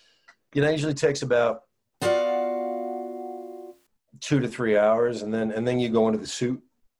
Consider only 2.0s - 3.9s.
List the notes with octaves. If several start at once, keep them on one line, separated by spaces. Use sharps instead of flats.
B3 F4 F#4 D5 F5 F#5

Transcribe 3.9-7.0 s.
two to three hours, and then and then you go into the suit,